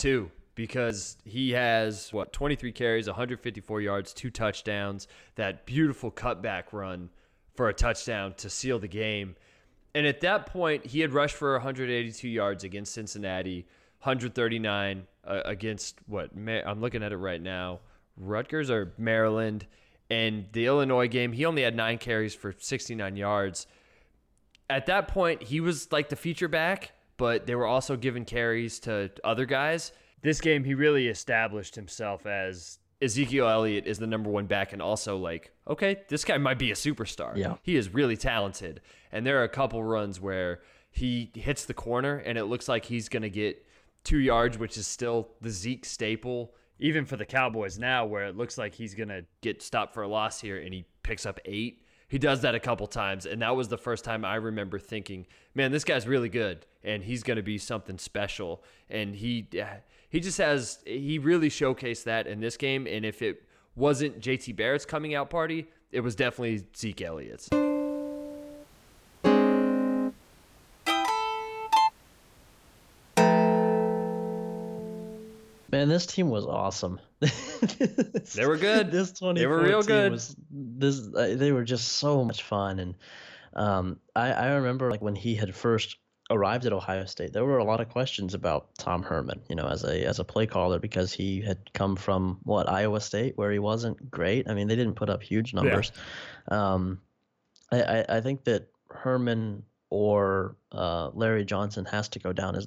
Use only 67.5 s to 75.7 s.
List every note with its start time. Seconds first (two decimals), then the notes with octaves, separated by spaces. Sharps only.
67.52 D4 C5
69.24 G#3 C4 D4 G#4 C#5
70.86 E4 G5 D#6
71.05 A4 B5
71.72 A5 C6
73.17 F3 A3 B4 G5 A#5